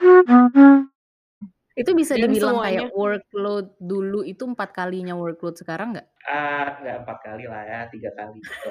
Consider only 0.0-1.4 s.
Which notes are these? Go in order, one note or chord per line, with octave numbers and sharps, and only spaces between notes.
F#4
B3
C#4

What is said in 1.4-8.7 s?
Itu bisa Dan dibilang semuanya kayak workload dulu itu 4 kalinya workload sekarang nggak? Ah, nggak 4 kali lah ya, 3 kali gitu.